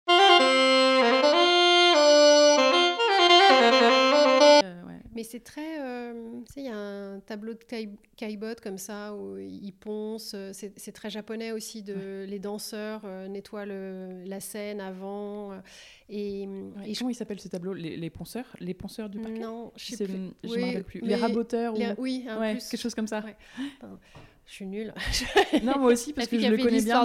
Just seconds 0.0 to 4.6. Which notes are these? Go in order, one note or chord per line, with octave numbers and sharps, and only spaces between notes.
F4
G4
F4
C4
A#3
C4
D4
F4
D4
C4
F4
A#4
G4
F4
F4
G4
C4
A#3
C4
A#3
C4
D4
C4
D4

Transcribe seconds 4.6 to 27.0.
Euh, ouais. Mais c'est très. Euh, tu sais, il y a un tableau de Kaibot comme ça où ils poncent. C'est très japonais aussi. De, Les danseurs nettoient le, la scène avant. Et, et comment il s'appelle ce tableau? Les, les, ponceurs? Les ponceurs du parquet Non, je sais plus. Je me rappelle plus. Les, raboteurs ou... Oui, un plus. quelque chose comme ça. Je suis nulle. non, moi aussi, parce que je le connais bien.